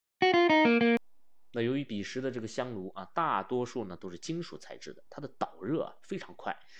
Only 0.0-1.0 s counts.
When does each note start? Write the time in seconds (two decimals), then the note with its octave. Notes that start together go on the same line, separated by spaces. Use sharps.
0.22 F#4
0.34 F4
0.50 D#4
0.65 A#3
0.81 A#3